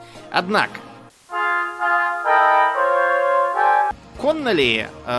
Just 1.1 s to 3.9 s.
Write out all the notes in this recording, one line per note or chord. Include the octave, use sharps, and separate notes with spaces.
F4 G#4 F5
F4 G#4
E4 A4 A#4 D#5 G5 B5
F4 C5 C#5
G4 A4 C5 D5 G5 G#5